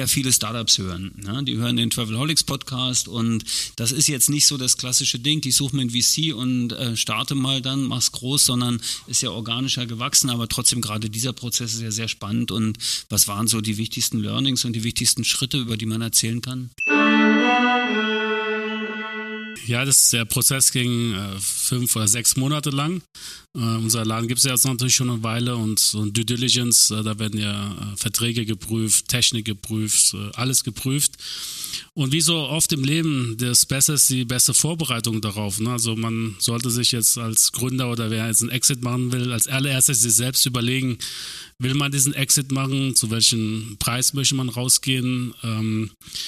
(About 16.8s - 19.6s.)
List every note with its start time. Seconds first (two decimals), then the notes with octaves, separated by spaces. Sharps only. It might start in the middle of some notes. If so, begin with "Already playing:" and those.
Already playing: E7
16.89 A3 D4 F#6
17.07 B6
17.23 F#6
17.38 B3 E7
17.54 F#6
17.71 B6
17.87 A3 F#6
18.04 F#7
18.20 F#6
18.35 B6
18.52 F#6
18.68 F#7
18.84 A3 F#6
19.00 B6
19.16 F#6
19.32 F#7